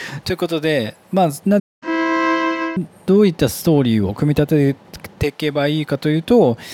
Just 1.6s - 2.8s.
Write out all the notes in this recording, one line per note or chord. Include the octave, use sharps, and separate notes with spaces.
E4 C5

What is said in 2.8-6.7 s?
どういったストーリーを組み立てていけばいいかというと